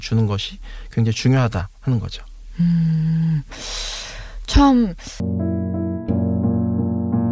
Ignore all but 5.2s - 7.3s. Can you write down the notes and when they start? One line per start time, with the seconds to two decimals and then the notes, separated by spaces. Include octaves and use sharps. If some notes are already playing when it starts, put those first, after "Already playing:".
Already playing: F#2 A#2
5.39 E4
5.74 E4
6.08 F#2 A#2
6.43 A#2
6.78 A#2
7.12 A#2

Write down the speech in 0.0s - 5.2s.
주는 것이 굉장히 중요하다 하는 거죠. 음, 참,